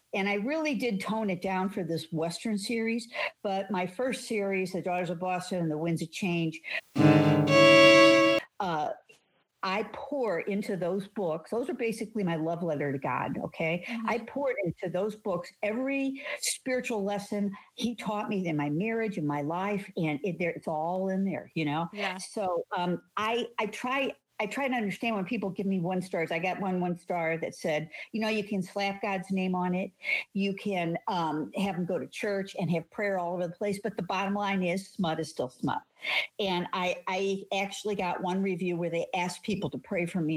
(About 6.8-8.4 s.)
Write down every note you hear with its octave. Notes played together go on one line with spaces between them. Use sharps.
G#2 D3 D#3
E4 C#5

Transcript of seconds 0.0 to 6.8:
and I really did tone it down for this Western series, but my first series, The Daughters of Boston and The Winds of Change,